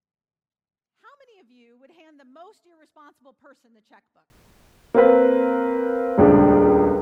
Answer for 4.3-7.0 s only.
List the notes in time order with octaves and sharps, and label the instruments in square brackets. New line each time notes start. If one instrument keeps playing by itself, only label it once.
[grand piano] A#3 C4 B4
[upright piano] D#1 C#2 D4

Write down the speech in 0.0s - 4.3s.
How many of you would hand the most irresponsible person the checkbook?